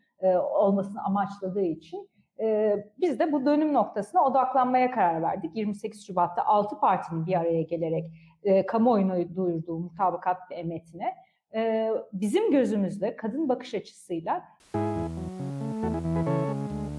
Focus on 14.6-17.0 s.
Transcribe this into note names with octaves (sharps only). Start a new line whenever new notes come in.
G#2 E4 G#4
E2
F#3
C#3
A3
E2 F#4 A4
E4 G#4
E3
G#4 B4
C#3 A4 C#5
G#3
D2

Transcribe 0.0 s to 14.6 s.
e, olmasını amaçladığı için e, biz de bu dönüm noktasına odaklanmaya karar verdik. 28 Şubat'ta 6 partinin bir araya gelerek e, kamuoyuna duyurduğu mutabakat metine e, bizim gözümüzde kadın bakış açısıyla